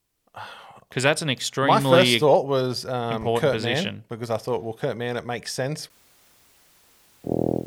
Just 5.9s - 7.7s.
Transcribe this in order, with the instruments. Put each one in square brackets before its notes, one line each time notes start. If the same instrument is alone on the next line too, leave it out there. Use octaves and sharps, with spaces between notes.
[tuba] E1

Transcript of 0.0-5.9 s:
Because that's an extremely My first thought was um, important Kurt position. Mann because I thought, well, Kurt Mann, it makes sense.